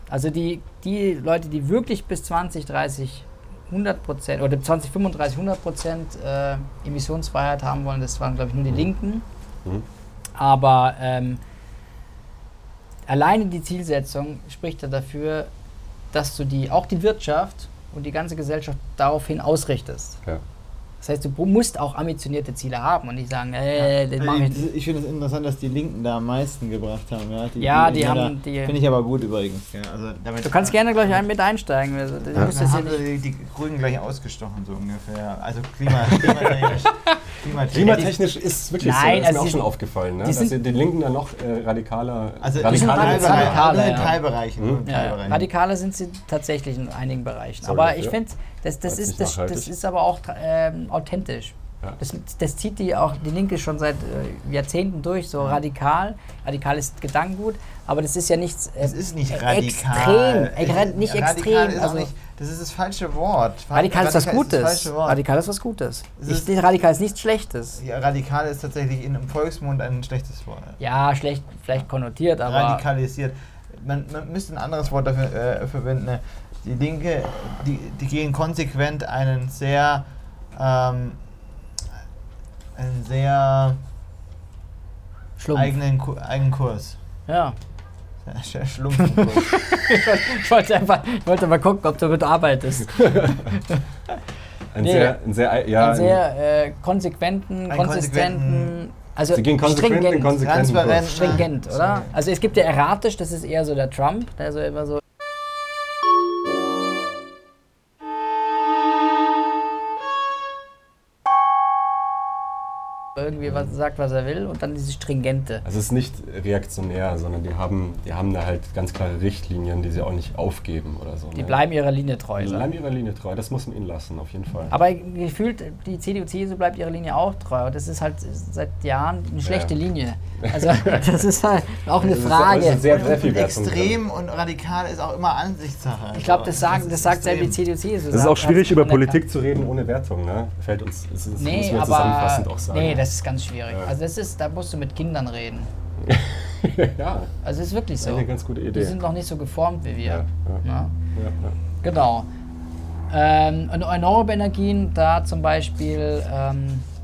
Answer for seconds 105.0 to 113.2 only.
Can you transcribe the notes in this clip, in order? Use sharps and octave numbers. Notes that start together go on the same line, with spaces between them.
D5
F4 G#4 C#6
F#2 E4 C#5 D5
D#4 A4
C#5
G5 G#5 C#6